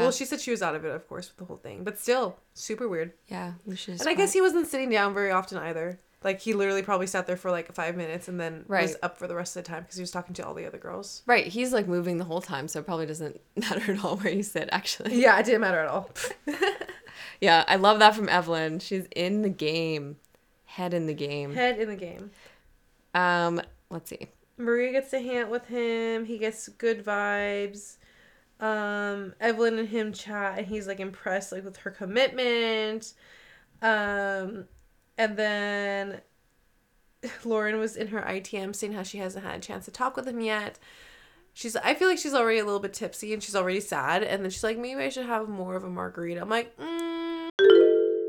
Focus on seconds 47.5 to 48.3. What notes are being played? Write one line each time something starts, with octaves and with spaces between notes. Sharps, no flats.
G4
A4
F4
B4
D#5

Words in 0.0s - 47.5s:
Well, she said she was out of it, of course, with the whole thing. But still, super weird. yeah. And I guess he wasn't sitting down very often either. Like he literally probably sat there for like five minutes and then was up for the rest of the time because he was talking to all the other girls. Right, he's like moving the whole time, so it probably doesn't matter at all where you sit, actually. Yeah, it didn't matter at all. Yeah, I love that from Evelyn. She's in the game, head in the game. Head in the game. Um, let's see. Maria gets to hang out with him. He gets good vibes. Um, Evelyn and him chat, and he's like impressed like with her commitment. Um, and then Lauren was in her ITM, saying how she hasn't had a chance to talk with him yet. She's, I feel like she's already a little bit tipsy, and she's already sad. And then she's like, maybe I should have more of a margarita. I'm like, mm,